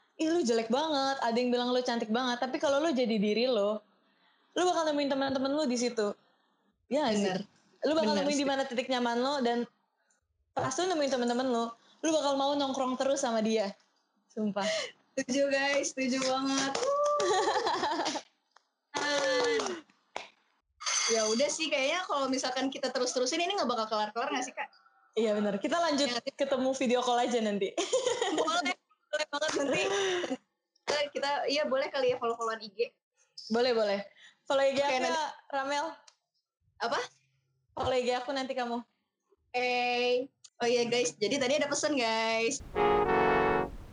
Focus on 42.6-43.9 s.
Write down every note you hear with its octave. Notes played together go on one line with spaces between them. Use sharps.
A#2 D3 F#3 A#3 G#4
C#3 E3 F#3 A#3 F#4 A4